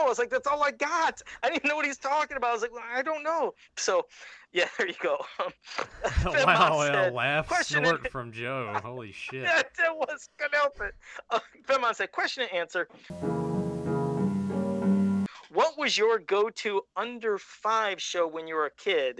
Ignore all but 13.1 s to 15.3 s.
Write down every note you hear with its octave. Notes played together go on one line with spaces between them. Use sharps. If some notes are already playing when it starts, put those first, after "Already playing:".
Already playing: F2
C#3 E3 A#3
F2
C#3 E3 A#3
G2
G3 A#3 C#4
G2